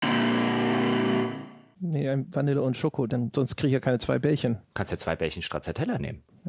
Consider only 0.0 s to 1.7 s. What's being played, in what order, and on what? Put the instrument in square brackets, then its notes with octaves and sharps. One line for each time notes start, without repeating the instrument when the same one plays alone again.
[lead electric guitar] A#2 D3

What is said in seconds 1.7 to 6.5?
Nee, Vanille und Schoko, dann, sonst kriege ich ja keine zwei Bällchen. Kannst ja zwei Bällchen Stracciatella nehmen.